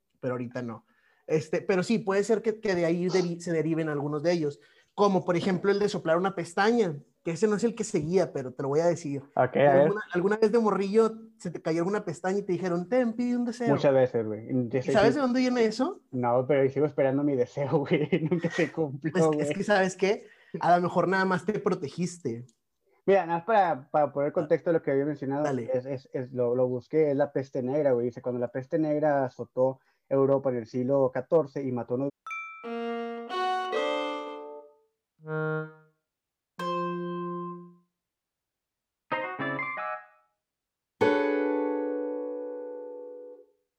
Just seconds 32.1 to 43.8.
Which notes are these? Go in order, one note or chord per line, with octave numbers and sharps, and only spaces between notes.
E6 D7
A#3
F#4 F#5
D4 A4 C5 D5 D#6
D#3
F3 C5
D#4 C5 A#5 C6
F#4
C#3 C4 E4 D5
C6 D6
D#5 F#5 G#5 D6 E6
D4 F#4 G#4 A4 B4 C#5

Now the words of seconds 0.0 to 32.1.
pero ahorita no. Este, pero sí, puede ser que, que de ahí se deriven algunos de ellos, como por ejemplo el de soplar una pestaña que ese no es el que seguía, pero te lo voy a decir. ¿Alguna, vez de morrillo se te cayó alguna pestaña y te dijeron, ten, pide un deseo? Muchas veces, güey. ¿Sabes de dónde viene eso? No, pero sigo esperando mi deseo, güey. Nunca se cumplió, es, es, que, ¿sabes qué? A lo mejor nada más te protegiste. Mira, nada más para, para poner contexto de lo que había mencionado, es, es, es, lo, lo busqué, es la peste negra, güey. Dice, cuando la peste negra azotó Europa en el siglo XIV y mató a unos